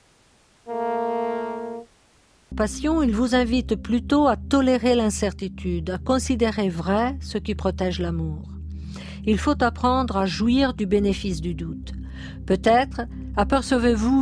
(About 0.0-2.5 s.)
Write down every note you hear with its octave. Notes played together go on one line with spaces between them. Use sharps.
A#2 A3 A#3